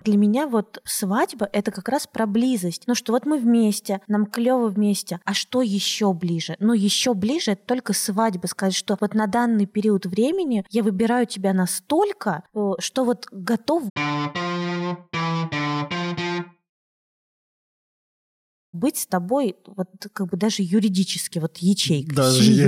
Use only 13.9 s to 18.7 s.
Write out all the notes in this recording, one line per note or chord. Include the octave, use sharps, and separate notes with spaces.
D3
F3
E3
D3
F3
F3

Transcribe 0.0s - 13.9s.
Для меня вот свадьба это как раз про близость. Ну что вот мы вместе, нам клево вместе. А что еще ближе? Ну еще ближе это только свадьба. Сказать, что вот на данный период времени я выбираю тебя настолько, э, что вот готов